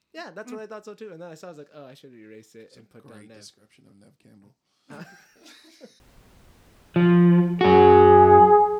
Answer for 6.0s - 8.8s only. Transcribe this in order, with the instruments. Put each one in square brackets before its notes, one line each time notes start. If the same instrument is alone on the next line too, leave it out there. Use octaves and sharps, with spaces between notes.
[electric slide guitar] F3
[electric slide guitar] F#2 F#4 [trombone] G#4